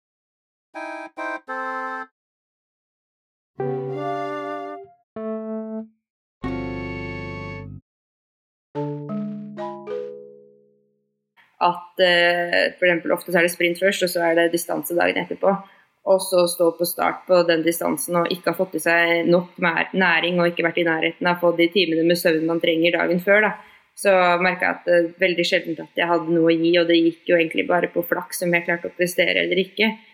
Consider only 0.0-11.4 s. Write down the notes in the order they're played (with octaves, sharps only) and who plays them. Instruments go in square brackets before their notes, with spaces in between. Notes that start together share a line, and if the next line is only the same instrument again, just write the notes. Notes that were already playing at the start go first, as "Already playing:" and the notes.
[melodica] D#4 E4 G5 G#5
D#4 E4 C5 G5
C4 A4 C5
[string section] C#3 B3 [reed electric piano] G4
[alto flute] D4 [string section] F5
[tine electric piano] A3
[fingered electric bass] G1 [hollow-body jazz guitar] F3 F#4 [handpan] C4 [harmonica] A4 C#5
[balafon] D3 D4 A4 D5 A5
G#3
F4 D#5 G#5 B5
G#4 B4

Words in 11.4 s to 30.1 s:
At eh, eksempel ofte så er det sprint først, og så er det distanse dagen etterpå. Og så stå på start på den distansen og ikke ha fått i seg nok næring og ikke vært i nærheten av å få de timene med søvn man trenger dagen før. da. Så merka jeg at det veldig sjelden at jeg hadde noe å gi, og det gikk jo egentlig bare på flaks om jeg klarte å prestere eller ikke.